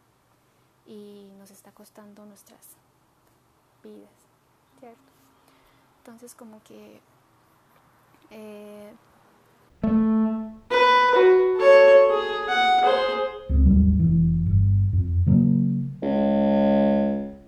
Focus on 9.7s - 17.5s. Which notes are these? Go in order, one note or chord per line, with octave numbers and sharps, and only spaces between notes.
A3
B4
F#4
A4 C#5
G#4
F#5
G#4 C5
C#2 C4
G#1 D#2 F#3 G3
F1 E3
G1
F2
C#3 F#3 A#3
C#2